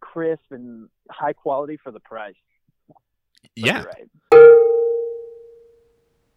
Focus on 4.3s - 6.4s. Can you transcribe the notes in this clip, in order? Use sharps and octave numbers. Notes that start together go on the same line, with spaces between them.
A4 A#4 G5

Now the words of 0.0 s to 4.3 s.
crisp and high quality for the price. But Yeah, right.